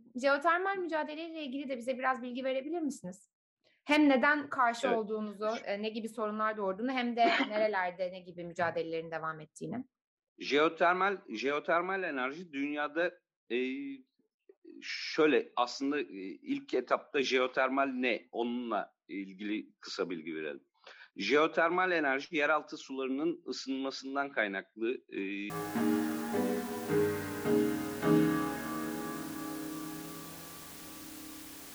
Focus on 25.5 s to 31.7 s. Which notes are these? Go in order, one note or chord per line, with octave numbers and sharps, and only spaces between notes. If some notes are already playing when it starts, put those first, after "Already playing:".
Already playing: G#1 G#2 E3
A#1 A#2 G#3 D#4 G#4
G#2 G3 B3
G2 D#3 G#3
D#2 C#3 G#3 D#4
D#2 C#3 E3 G#3 D#4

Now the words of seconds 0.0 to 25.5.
jeotermal mücadeleyle ilgili de bize biraz bilgi verebilir misiniz? Hem neden karşı evet. olduğunuzu, e, ne gibi sorunlar doğurduğunu hem de nerelerde ne gibi mücadelelerin devam ettiğini. Jeotermal jeotermal enerji dünyada e, şöyle aslında e, ilk etapta jeotermal ne onunla ilgili kısa bilgi verelim. Jeotermal enerji yeraltı sularının ısınmasından kaynaklı e,